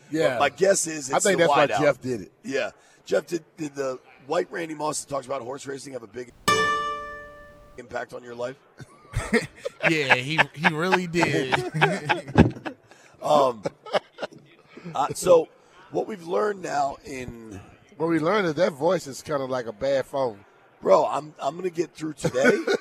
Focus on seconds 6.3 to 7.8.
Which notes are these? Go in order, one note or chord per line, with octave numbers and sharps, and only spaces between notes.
D5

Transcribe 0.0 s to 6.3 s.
Yeah. But my guess is it's I think the that's why wideout. Jeff did it. Yeah. Jeff, did, did the white Randy Moss that talks about horse racing have a big